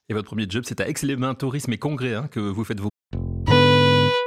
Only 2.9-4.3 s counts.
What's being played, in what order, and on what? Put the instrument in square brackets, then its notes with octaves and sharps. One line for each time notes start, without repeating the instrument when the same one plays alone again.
[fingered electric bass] F1
[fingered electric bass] G#2 D3 B3 [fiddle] B4